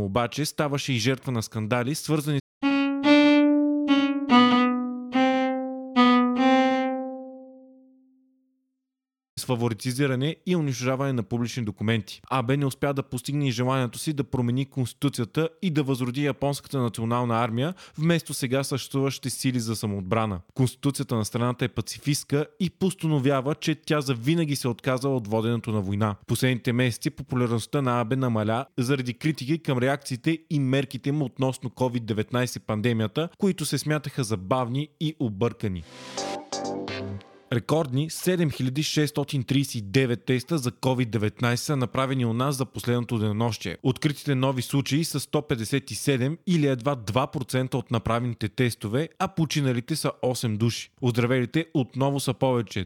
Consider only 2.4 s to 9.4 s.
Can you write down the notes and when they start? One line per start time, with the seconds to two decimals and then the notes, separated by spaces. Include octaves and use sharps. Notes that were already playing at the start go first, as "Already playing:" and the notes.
2.63 C#4
3.04 D4
3.88 C#4
4.30 B3
5.13 C4
5.96 B3
6.37 C4